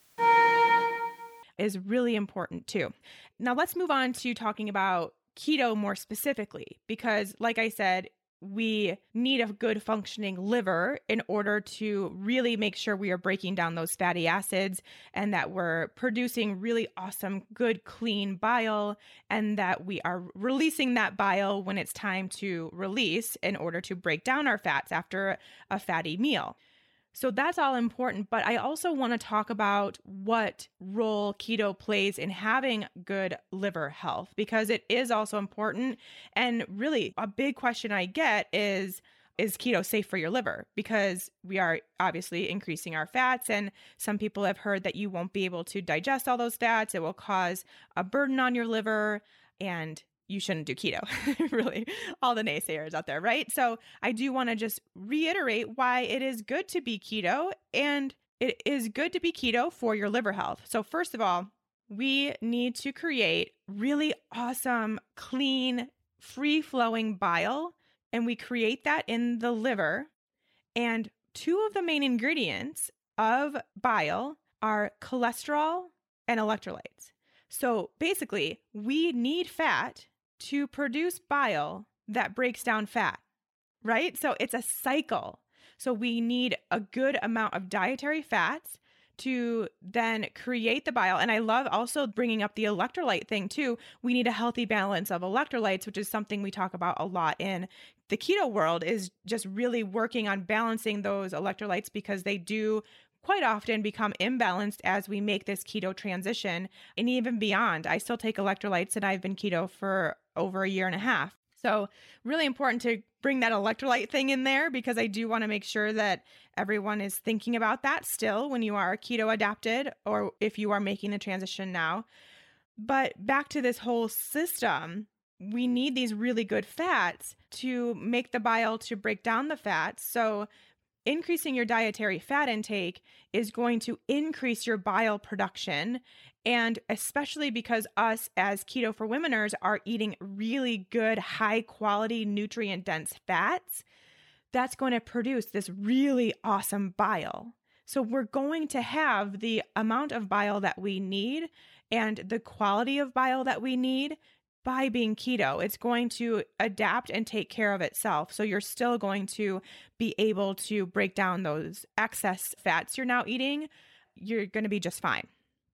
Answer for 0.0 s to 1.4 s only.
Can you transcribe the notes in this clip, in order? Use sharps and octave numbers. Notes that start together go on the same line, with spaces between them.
A#4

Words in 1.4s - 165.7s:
is really important too. Now, let's move on to talking about keto more specifically, because, like I said, we need a good functioning liver in order to really make sure we are breaking down those fatty acids and that we're producing really awesome, good, clean bile and that we are releasing that bile when it's time to release in order to break down our fats after a fatty meal. So that's all important. But I also want to talk about what role keto plays in having good liver health because it is also important. And really, a big question I get is, is keto safe for your liver? Because we are obviously increasing our fats, and some people have heard that you won't be able to digest all those fats. It will cause a burden on your liver. And you shouldn't do keto, really, all the naysayers out there, right? So I do want to just reiterate why it is good to be keto and it is good to be keto for your liver health. So, first of all, we need to create really awesome, clean, free flowing bile. And we create that in the liver. And two of the main ingredients of bile are cholesterol and electrolytes. So basically, we need fat to produce bile that breaks down fat, right? So it's a cycle. So we need a good amount of dietary fats to then create the bile. And I love also bringing up the electrolyte thing too. We need a healthy balance of electrolytes, which is something we talk about a lot in the keto world, is just really working on balancing those electrolytes because they do quite often become imbalanced as we make this keto transition and even beyond. I still take electrolytes and I've been keto for over a year and a half. So, really important to bring that electrolyte thing in there because I do want to make sure that everyone is thinking about that still when you are keto adapted or if you are making the transition now. But back to this whole system, we need these really good fats to make the bile to break down the fats. So increasing your dietary fat intake is going to increase your bile production. And especially because us as keto for womeners are eating really good, high quality, nutrient dense fats, that's going to produce this really awesome bile. So we're going to have the amount of bile that we need and the quality of bile that we need by being keto. It's going to adapt and take care of itself. So you're still going to be able to break down those excess fats you're now eating. You're going to be just fine.